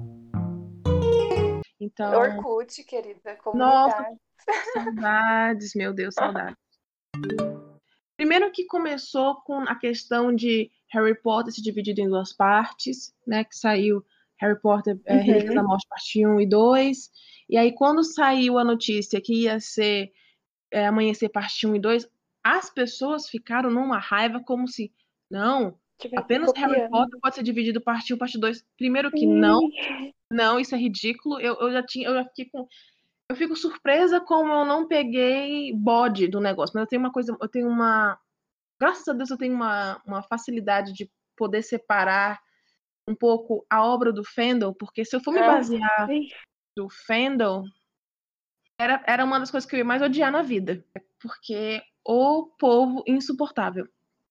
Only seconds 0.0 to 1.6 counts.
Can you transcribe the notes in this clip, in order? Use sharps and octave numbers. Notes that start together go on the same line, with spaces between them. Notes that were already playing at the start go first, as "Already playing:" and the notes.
Already playing: A#2
G#2 F3
F2 D3 F3 B4
A#4
A#4
G#4
F#4
F#2 D#3 F#3 G#4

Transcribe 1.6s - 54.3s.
então... Orkut, querida, comunidade. Nossa, saudades, meu Deus, saudades. Primeiro que começou com a questão de Harry Potter se dividido em duas partes, né, que saiu Harry Potter é, uhum. Relíquias da Morte, parte 1 e 2, e aí quando saiu a notícia que ia ser é, Amanhecer, parte 1 e 2, as pessoas ficaram numa raiva como se, não, Apenas Harry Potter pode ser dividido parte 1 parte 2. Primeiro que não. Não, isso é ridículo. Eu, eu já tinha. Eu já fiquei com. Eu fico surpresa como eu não peguei bode do negócio. Mas eu tenho uma coisa. Eu tenho uma. Graças a Deus eu tenho uma, uma facilidade de poder separar um pouco a obra do Fendel, porque se eu for me ah, basear do Fendel, era, era uma das coisas que eu ia mais odiar na vida. Porque o povo insuportável.